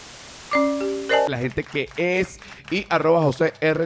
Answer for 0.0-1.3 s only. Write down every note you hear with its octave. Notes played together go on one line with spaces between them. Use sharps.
C#4 D5 D6
G4
A#4 C5 D5 D#5 G#5 A5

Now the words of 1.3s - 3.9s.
La gente que es. Y arroba José R.